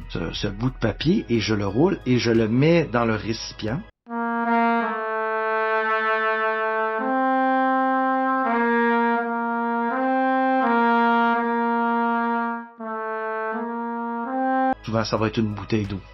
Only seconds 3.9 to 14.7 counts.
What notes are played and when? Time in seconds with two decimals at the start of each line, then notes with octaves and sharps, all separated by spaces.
4.09 A#3
4.46 A#3
4.83 A3
7.00 C4
8.45 A#3
9.18 A#3
9.91 C4
10.63 A#3
11.35 A#3
12.80 A3
13.54 A#3
14.26 C4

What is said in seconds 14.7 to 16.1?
Souvent, ça va être une bouteille d'eau.